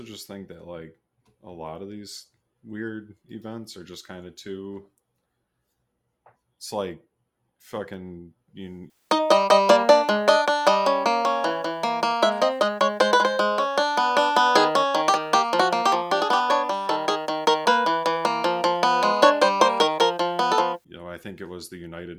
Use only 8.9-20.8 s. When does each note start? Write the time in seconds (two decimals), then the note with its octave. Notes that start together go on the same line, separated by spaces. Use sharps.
9.11 D#4 D#5
9.30 G3 D#5
9.50 G3 D#5
9.69 A#3 D5
9.89 D4 D5
10.09 G#3
10.28 D4 D#5
10.48 D4
10.67 G3 D#5
10.86 C#4
11.06 A#3
11.25 C#4
11.44 E3
11.64 E3
11.83 A#3
12.03 A#3
12.22 G#3 E5
12.42 C4 D#5
12.61 G#3 D#5
12.81 G#3 C#5
13.00 G#3 C5
13.13 B4
13.20 G#3 C5
13.39 G#3
13.58 C#4
13.78 D4
13.97 B3
14.17 D4
14.36 B3
14.55 D#3 G#4
14.75 C#4
14.95 D#3
15.08 G4
15.14 D#3
15.33 A#3 G4
15.53 F3
15.59 F#4
15.72 A#3
15.85 G4
15.92 F3
16.11 D4 G4
16.22 G#4
16.30 B3 G4
16.50 D4 C#5
16.69 G3
16.89 D#3 A4
17.08 D#3 G#4
17.28 D#3
17.47 D#3 A#4
17.67 A#3 B4
17.86 E3
18.06 E3
18.25 A#3
18.44 F3
18.64 F3
18.83 B3
19.03 G#3
19.22 D4 C#5
19.41 G3 C5
19.61 A#3 C5
19.80 D#3 A#4
20.00 F3 A#4
20.19 F3
20.39 B3
20.52 A4
20.58 F3